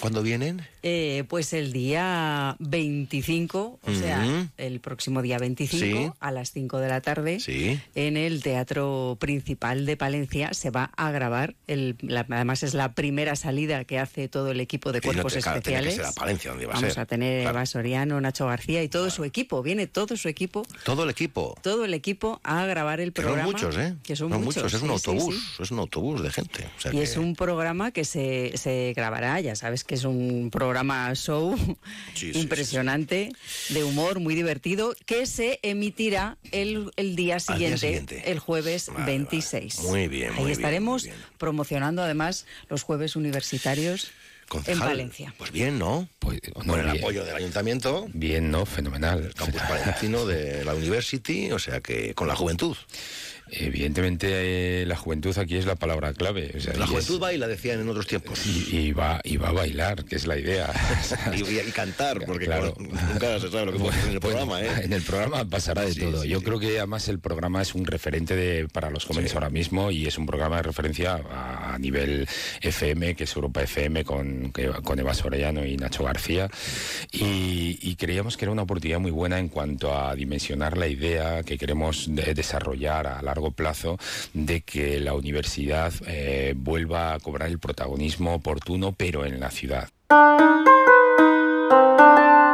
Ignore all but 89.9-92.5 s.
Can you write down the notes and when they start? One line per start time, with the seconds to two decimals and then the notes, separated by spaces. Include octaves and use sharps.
90.10 D4
90.39 D#4
90.66 C5
90.87 B4
91.18 D#4
91.70 C4
91.98 D4
92.16 A5